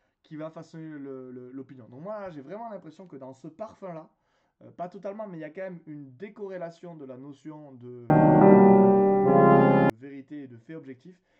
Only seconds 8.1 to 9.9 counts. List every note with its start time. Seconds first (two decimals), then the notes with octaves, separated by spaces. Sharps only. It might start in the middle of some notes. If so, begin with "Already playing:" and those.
Already playing: C2 B2 D#3 F#3 A#3 D4
8.41 G3
9.25 C#3 F3 G#3 C4 F4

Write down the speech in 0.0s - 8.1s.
qui va façonner l'opinion. Donc moi, j'ai vraiment l'impression que dans ce parfum-là, euh, pas totalement, mais il y a quand même une décorrélation de la notion de